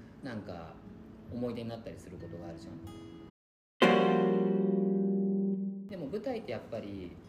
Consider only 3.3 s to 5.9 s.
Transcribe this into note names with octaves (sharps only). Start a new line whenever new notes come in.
F3 G3 A#3 C#4 F#4 C5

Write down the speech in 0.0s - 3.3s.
なんか思い出になったりすることがあるじゃん。